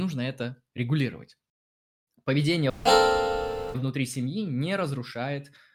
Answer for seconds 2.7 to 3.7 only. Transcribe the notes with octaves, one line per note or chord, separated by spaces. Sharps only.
A#3 C4 D4 A4 A#4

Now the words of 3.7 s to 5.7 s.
внутри семьи не разрушает